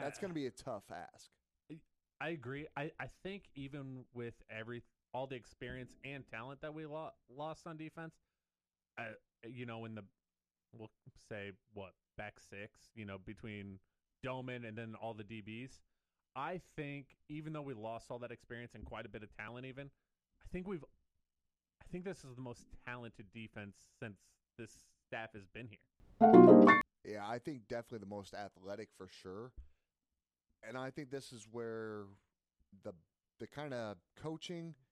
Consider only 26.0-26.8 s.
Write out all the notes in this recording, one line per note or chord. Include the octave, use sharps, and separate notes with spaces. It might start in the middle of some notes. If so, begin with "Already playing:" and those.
A3 F5 F#5
B2 F#3 D#4 F4 F#4
G3 A#3 D4 D#4 C5 D#5
C#6 A6 C7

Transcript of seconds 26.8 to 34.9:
Yeah, I think definitely the most athletic for sure. And I think this is where the the kind of coaching